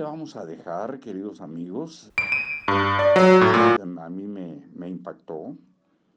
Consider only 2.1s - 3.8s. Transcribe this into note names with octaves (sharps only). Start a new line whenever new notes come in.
D7
D#7
G2
D5
F#3
A2
A#2